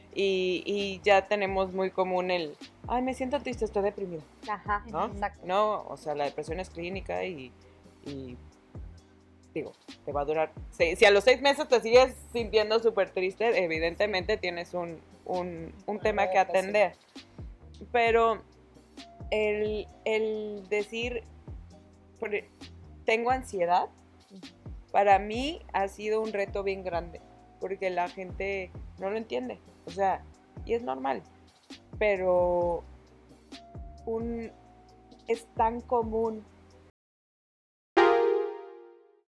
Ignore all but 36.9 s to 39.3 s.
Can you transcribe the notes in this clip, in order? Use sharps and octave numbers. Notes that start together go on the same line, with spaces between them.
F4 G4 G#4 A#4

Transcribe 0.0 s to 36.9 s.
Y, y ya tenemos muy común el, ay, me siento triste, estoy deprimida, Ajá, ¿no? exacto. No, o sea, la depresión es clínica y, y, digo, te va a durar. Si, si a los seis meses te sigues sintiendo súper triste, evidentemente tienes un, un, un tema que atender. Pero el, el decir, tengo ansiedad, para mí ha sido un reto bien grande, porque la gente no lo entiende. O sea, y es normal, pero un, es tan común